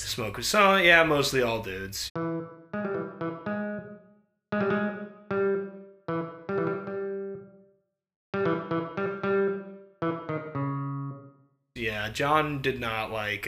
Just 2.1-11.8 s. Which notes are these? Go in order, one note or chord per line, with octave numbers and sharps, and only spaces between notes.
E3
G#3
G3
E3
E3
G#3
G#3
G3
G#3
G3
E3
G3
E3
G3
G3
G3
E3
E3
G3
G3
E3
D#3
C#3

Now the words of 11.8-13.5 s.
Yeah, John did not like.